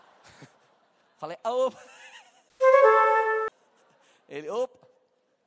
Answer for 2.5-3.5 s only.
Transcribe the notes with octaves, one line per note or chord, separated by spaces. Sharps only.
C5
C#5
A4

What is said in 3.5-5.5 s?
Ele, opa!